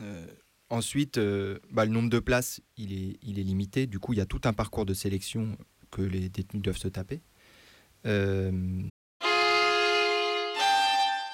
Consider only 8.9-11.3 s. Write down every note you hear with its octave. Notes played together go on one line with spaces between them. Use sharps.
F4 G#4
G5 A5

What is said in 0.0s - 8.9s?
ensuite, bah, le nombre de places, il est limité. Du coup, il y a tout un parcours de sélection que les détenus doivent se taper. Euh,